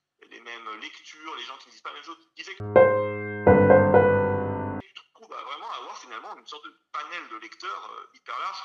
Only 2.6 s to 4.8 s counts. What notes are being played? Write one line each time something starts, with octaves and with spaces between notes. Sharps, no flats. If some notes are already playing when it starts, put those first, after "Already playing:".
Already playing: G#2
C5
G#1 G2 D3 G3 A#3 B4
C5
B4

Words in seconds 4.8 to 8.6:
tu te trouves vraiment avoir finalement une sorte de panel de lecteurs euh, hyper large